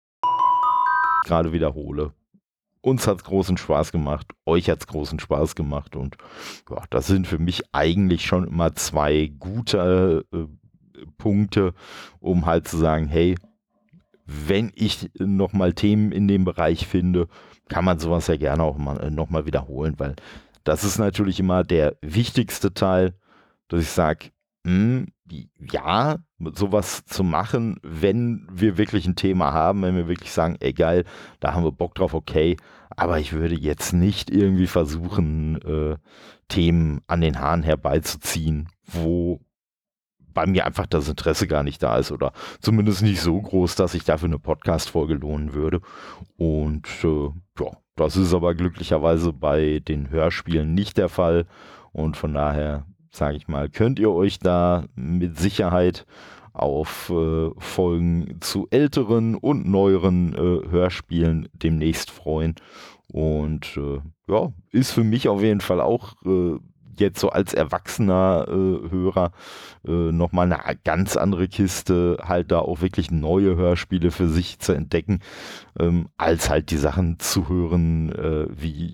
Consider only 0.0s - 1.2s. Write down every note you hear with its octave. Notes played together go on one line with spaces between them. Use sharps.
B5
C6
D#6
G6
E6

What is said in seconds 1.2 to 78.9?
gerade wiederhole, uns hat es großen Spaß gemacht, euch hat es großen Spaß gemacht und ja, das sind für mich eigentlich schon immer zwei gute äh, Punkte, um halt zu sagen, hey, wenn ich nochmal Themen in dem Bereich finde, kann man sowas ja gerne auch mal, äh, nochmal wiederholen, weil das ist natürlich immer der wichtigste Teil, dass ich sage, hm, ja, sowas zu machen, wenn wir wirklich ein Thema haben, wenn wir wirklich sagen, ey geil, da haben wir Bock drauf, okay, aber ich würde jetzt nicht irgendwie versuchen, äh, Themen an den Haaren herbeizuziehen, wo bei mir einfach das Interesse gar nicht da ist oder zumindest nicht so groß, dass ich dafür eine Podcast-Folge lohnen würde. Und äh, ja, das ist aber glücklicherweise bei den Hörspielen nicht der Fall. Und von daher, sage ich mal, könnt ihr euch da mit Sicherheit auf äh, Folgen zu älteren und neueren äh, Hörspielen demnächst freuen. Und äh, ja, ist für mich auf jeden Fall auch äh, jetzt so als erwachsener äh, Hörer äh, nochmal eine ganz andere Kiste, halt da auch wirklich neue Hörspiele für sich zu entdecken, ähm, als halt die Sachen zu hören, äh, wie